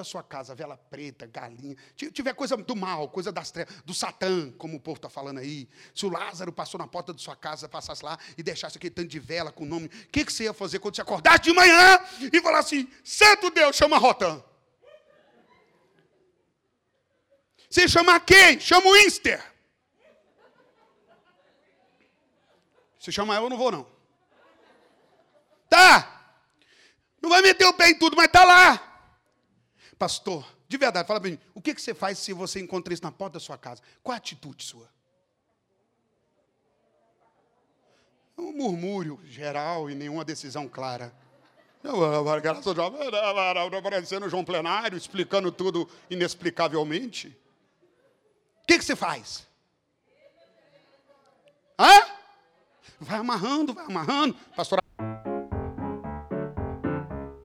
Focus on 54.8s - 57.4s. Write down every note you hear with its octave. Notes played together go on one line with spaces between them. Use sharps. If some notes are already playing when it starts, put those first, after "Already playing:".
A2
G#3 C#4 F4
F1
F2 C#3 G#3
D2
D3 F#3 A3
F1
F2 D3 F3
C#2